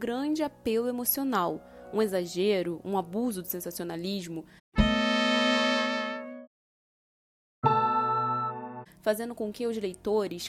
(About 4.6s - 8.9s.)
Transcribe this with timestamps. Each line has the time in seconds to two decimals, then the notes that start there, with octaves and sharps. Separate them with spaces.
4.78 A3 B3 A4 C#5 D#5
7.63 B2 A3 A5 E6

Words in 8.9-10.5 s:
fazendo com que os leitores